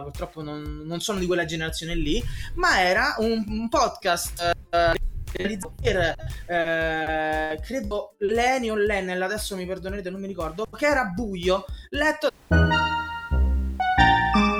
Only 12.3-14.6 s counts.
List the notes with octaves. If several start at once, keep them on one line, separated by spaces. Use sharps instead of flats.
E2 D#4 F#6
A#5 F6
C2
F#5
A#1 G5 A#5 A6
G#3 D6 E7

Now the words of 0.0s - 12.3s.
purtroppo non, non sono di quella generazione lì, ma era un, un podcast... Uh, realizzato per eh, credo Lenny o Lennel, adesso mi perdonerete, non mi ricordo, che era buio, letto